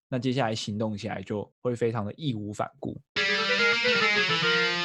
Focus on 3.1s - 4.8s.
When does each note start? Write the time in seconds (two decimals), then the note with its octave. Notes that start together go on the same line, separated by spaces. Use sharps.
3.17 G3 G#4
3.28 G#4
3.38 A4
3.49 B4
3.59 G#3 A#4
3.73 A#3
3.84 A3 B4
3.93 G3 A#4
4.01 G#3 A4
4.16 F#3 G#4
4.29 E3 A4
4.43 F3 A#4